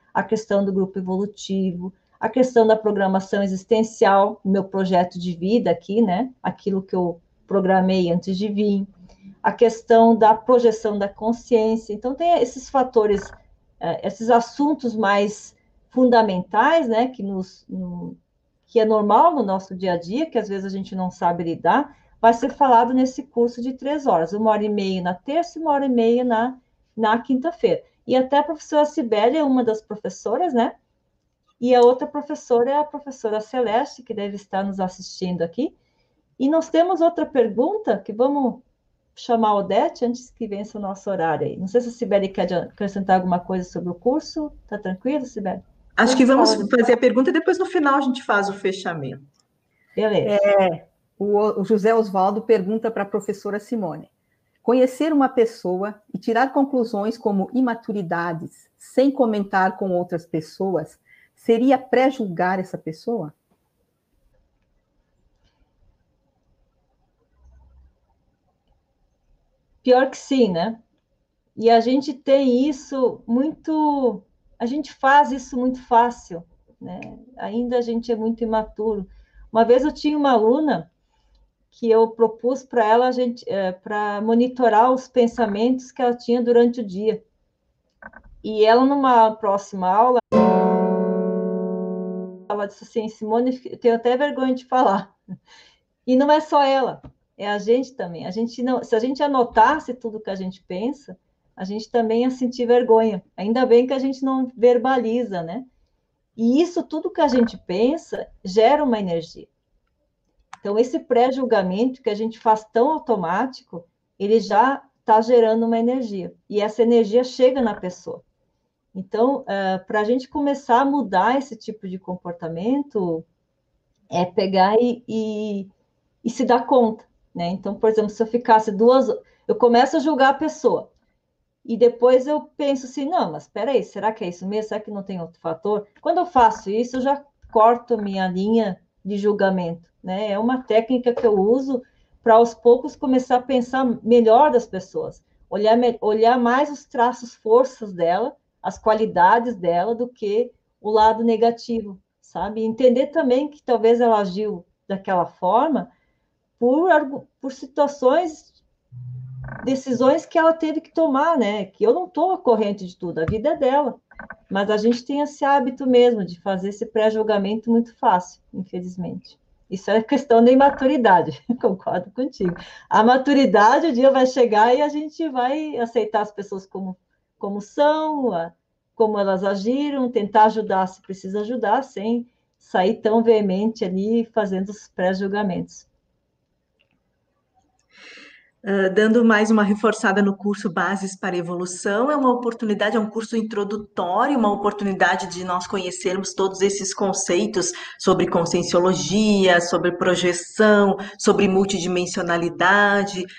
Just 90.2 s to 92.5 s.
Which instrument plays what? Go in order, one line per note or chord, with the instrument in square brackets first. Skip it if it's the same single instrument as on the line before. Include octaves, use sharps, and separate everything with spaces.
[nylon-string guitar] F#3 G3 A3 C5